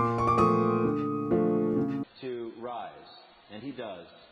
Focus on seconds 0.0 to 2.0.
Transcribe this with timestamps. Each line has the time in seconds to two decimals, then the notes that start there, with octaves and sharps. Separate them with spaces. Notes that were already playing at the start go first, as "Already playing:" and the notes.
Already playing: A#2 C6 D6
0.18 C#6
0.27 D6
0.37 F3 A3 C#6 D#6
0.84 D3
1.31 F3 A3 D4
1.76 C#3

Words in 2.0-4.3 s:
to rise. And he does.